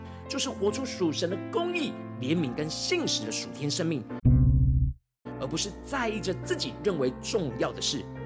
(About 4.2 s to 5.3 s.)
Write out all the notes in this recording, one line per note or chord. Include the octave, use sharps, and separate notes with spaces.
D1 A#1 C3 B3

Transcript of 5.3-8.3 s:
而不是在意着自己认为重要的事。